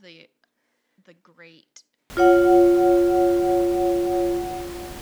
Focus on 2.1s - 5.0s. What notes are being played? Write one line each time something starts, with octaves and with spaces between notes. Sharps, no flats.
F4 C#5 F#5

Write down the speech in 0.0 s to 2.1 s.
the the great